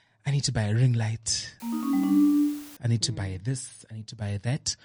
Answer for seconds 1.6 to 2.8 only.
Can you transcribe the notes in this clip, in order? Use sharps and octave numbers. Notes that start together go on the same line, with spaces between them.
A#3
D#4
C#4
G3
D4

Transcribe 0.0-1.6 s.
I need to buy a ring light.